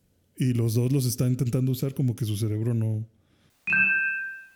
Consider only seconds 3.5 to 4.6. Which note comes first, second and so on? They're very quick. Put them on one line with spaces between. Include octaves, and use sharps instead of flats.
D#7 E7 G6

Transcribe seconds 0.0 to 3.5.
y los dos los está intentando usar, como que su cerebro no,